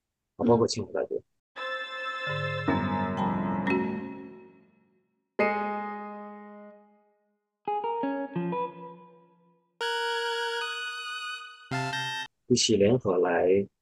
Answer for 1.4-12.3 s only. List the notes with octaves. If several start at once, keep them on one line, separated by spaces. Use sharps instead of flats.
C5 E6 A6
G#2 D3
F#2 G3 B3
C2 F2 G5 A5 B5
A3 C#4 F#4
G#3 D#5 C7 C#7 D#7 E7
G#4
A#4
C#4
F3
B4
A#4 F#6 G#6
D#6 F#6
C3 F5 A5
A5 G6 A#6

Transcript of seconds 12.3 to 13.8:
一起联合来